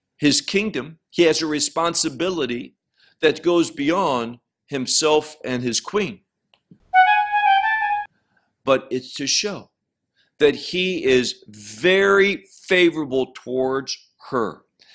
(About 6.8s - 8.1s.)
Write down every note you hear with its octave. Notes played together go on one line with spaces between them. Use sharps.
F#5
G#5
G#5
G5
A5
G#5